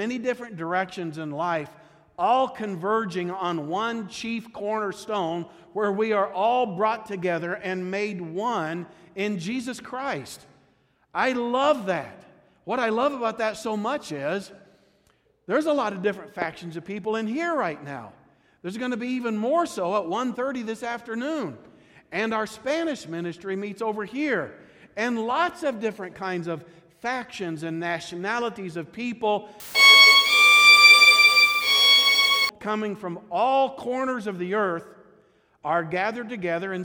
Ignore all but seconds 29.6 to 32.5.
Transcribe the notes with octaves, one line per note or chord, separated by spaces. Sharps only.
C#6
D6
C#6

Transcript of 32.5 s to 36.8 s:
coming from all corners of the earth are gathered together in